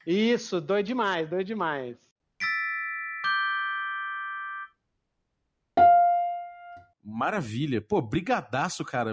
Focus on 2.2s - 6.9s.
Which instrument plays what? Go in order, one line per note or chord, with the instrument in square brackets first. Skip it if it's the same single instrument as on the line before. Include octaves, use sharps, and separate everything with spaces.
[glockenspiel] E6 A6 B6 D7
D6 G6 G7
[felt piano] F5